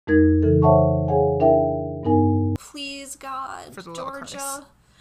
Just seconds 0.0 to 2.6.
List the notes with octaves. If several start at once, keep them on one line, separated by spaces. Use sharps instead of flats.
F2 G#3 D#4 A#4 G#6
C#3 E3 A4
C5 C#5 E5 F#5 A5 C#6
G#4 C#5 F5 F#5 G#5
D4 E4 A#4 E5 G5
G2 B3 D#4 A#4 G#5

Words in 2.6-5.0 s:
Please, God. Georgia.